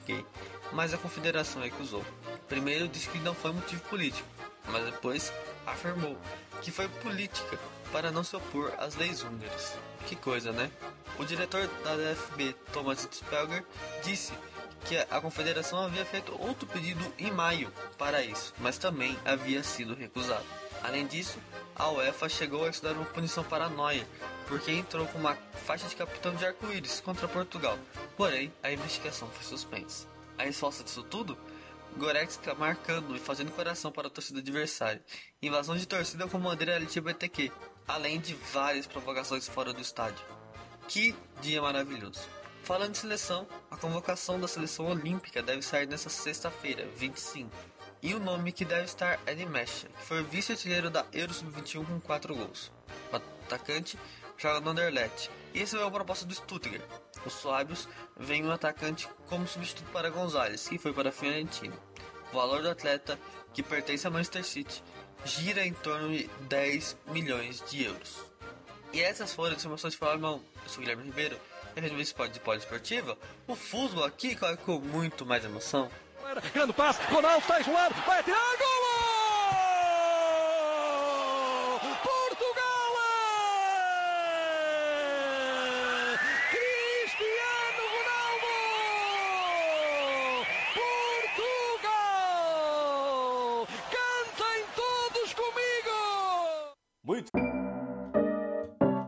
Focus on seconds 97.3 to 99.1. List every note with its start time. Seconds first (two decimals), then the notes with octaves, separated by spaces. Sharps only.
97.34 C2 B3 D7
98.14 G#3 A#3 D4 D5 D#5
98.81 C3 G3 C#5 A5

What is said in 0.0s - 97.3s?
Gay, mas a confederação recusou. Primeiro disse que não foi motivo político, mas depois afirmou que foi política para não se opor às leis húngaras. Que coisa, né? O diretor da DFB, Thomas Spelger, disse que a confederação havia feito outro pedido em maio para isso, mas também havia sido recusado. Além disso, a UEFA chegou a estudar uma punição para porque entrou com uma faixa de capitão de arco-íris contra Portugal. Porém, a investigação foi suspensa. A resposta disso tudo? Goretzka marcando e fazendo coração para a torcida adversária, invasão de torcida com bandeira LGBTQ, além de várias provocações fora do estádio. Que dia maravilhoso! Falando de seleção, a convocação da seleção olímpica deve sair nesta sexta-feira, 25. E o nome que deve estar é de que foi vice-artilheiro da Euro Sub-21 com 4 gols. O atacante joga no Anderlecht e recebeu é a proposta do Stuttgart. Os suábios veem um atacante como substituto para Gonzalez, que foi para a Fiorentina. O valor do atleta, que pertence a Manchester City, gira em torno de 10 milhões de euros. E essas foram as informações de falar, irmão. Eu sou o Guilherme Ribeiro, e a Rede Esporte de Poliesportiva. O futebol aqui corre com muito mais emoção. Grande passe, Ronaldo está isolado, vai tirar gol! Muito